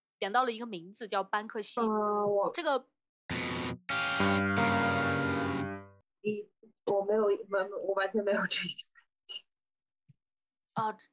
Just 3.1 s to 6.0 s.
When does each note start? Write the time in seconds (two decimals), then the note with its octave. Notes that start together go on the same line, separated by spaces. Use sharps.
3.31 F2 B2
3.90 C#4 G4 F5
4.20 G2
4.58 F#2 C#3 A#3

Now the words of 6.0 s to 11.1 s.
一我没有完，我完全没有这些啊，